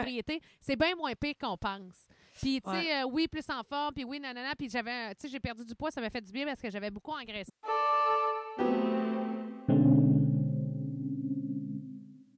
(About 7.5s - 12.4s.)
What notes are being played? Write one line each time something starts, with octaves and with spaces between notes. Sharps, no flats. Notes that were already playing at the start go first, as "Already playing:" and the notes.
A4 D5
F#3 A3 B3 C4 G4
B2 D3 G#3 C4 C#4